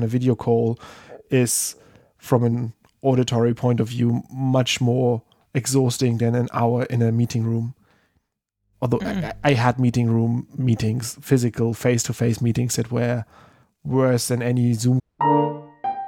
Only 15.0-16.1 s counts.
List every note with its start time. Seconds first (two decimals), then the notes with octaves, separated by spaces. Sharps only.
15.20 D3 A#3 D4 A#5
15.84 G5